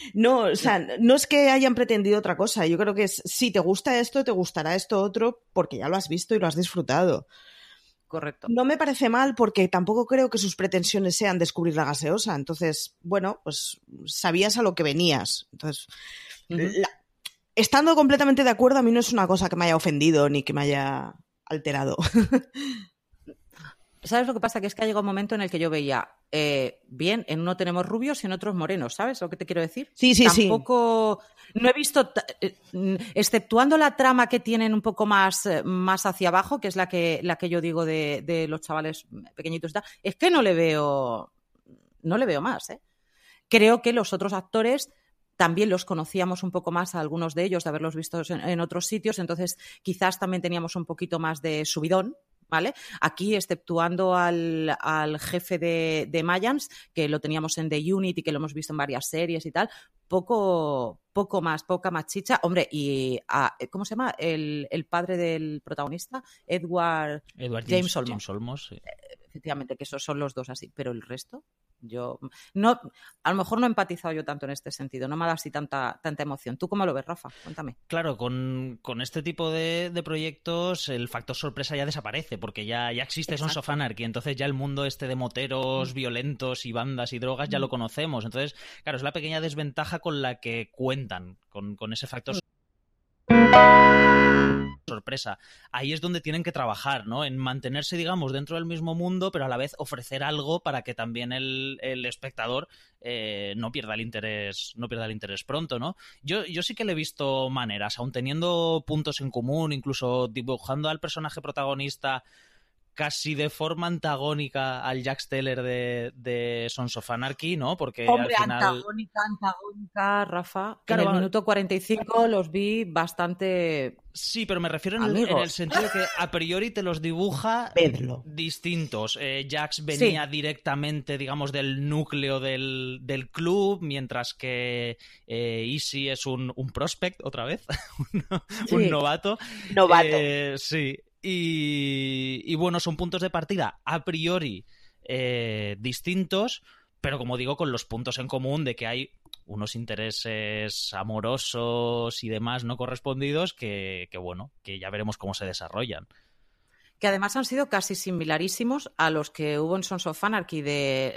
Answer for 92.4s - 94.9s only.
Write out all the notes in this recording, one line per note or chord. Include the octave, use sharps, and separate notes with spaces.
C#2 A#3 B4
D#5 F#5 B5